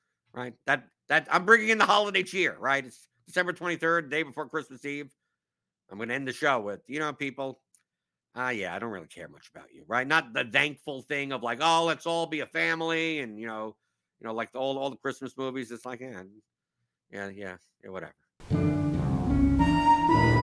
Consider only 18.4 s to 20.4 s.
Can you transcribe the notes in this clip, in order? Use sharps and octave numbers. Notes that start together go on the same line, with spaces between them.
F#2 D3 E3 D4
G1 C2 F2
G1 C#2 B3 C#4
E3 D4 A#5
G1 D2 A#2 E4 B5